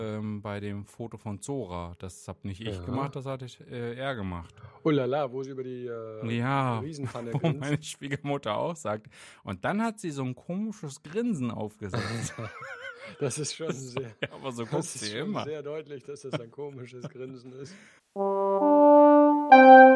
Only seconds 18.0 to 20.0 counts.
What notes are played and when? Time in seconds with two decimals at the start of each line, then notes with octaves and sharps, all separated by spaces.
18.17 G3
18.61 D4
19.52 C4 G5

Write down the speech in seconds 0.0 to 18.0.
Ähm, bei dem Foto von Zora. Das habe nicht ich Ja. gemacht, das hat ich, äh, er gemacht. Oh la la, wo sie über die äh, Ja, Riesenpfanne wo grinst. meine Schwiegermutter auch sagt. Und dann hat sie so ein komisches Grinsen aufgesetzt. Das ist schon sehr, Aber so guckt sie immer. sehr deutlich, dass das ein komisches Grinsen ist.